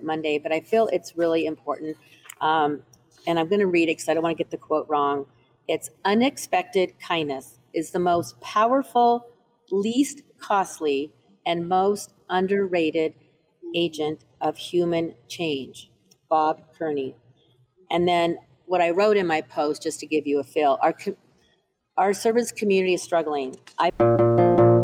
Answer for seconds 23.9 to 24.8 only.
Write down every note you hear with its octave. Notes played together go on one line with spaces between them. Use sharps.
A#2
A#2
F3
A#2